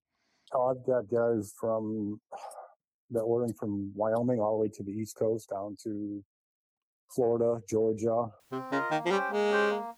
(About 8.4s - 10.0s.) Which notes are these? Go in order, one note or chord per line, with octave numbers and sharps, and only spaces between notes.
C3 C4
C#3 F4 A#4 D#5
D#3 A#3
F3
G3 C#4 G4 C5 G5
G#3 A#3
C#4 G4 C5 G5
A#3